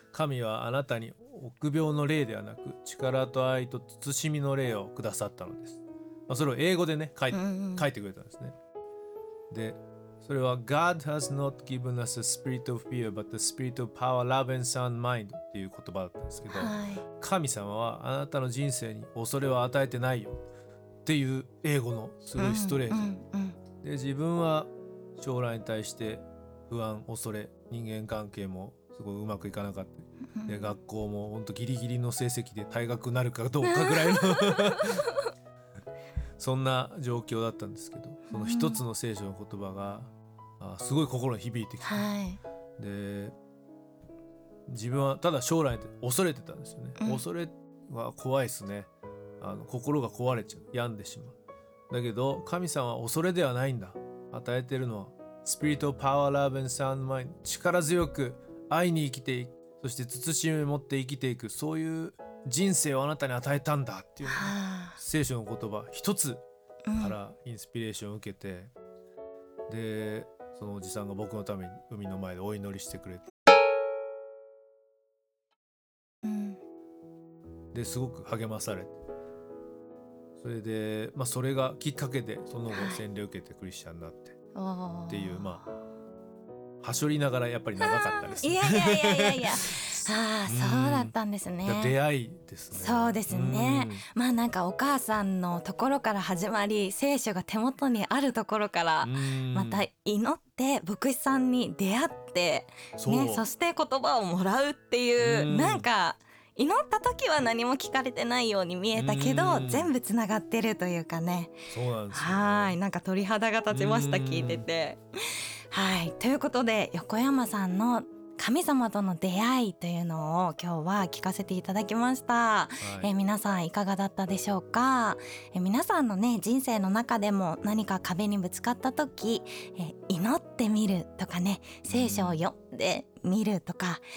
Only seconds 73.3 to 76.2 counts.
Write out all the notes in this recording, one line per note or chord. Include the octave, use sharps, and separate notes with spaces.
A4 A#4 C#5 G#5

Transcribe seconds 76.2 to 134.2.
うん。ですごく励まされて。それで、まあ、それがきっかけでその後はい。洗礼を受けてクリスチャンになって。っていうまあはしょりながらやっぱり長かったですいやいやいやいやいや。ああうんそうだったんですね。出会いですね。そうですね。まあなんかお母さんのところから始まり聖書が手元にあるところからうん。また祈って牧師さんに出会って、そう。ね、そして言葉をもらうっていううん。なんか祈った時は何も聞かれてないように見えたけどうん。全部つながってるというかね。そうなんですよはい。なんか鳥肌が立ちましたうん。聞いてて。はいということで横山さんの神様との出会いというのを今日は聞かせていただきました。はいえー皆さんいかがだったでしょうか、えー皆さんのね人生の中でも何か壁にぶつかった時、えー祈ってみるとかね聖書を読んでみるとか、